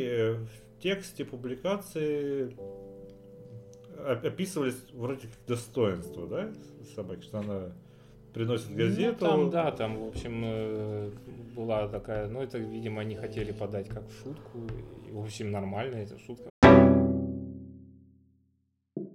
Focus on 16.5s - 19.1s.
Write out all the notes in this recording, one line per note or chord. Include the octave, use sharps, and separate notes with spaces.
F2 B2 G3 C#4 E4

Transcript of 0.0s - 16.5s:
э, в тексте публикации оп- описывались вроде как достоинства, да, собаки, что она приносит газету. Ну, там, да, там, в общем, э, была такая, ну, это, видимо, они хотели подать как шутку, и, в общем, нормально, эта шутка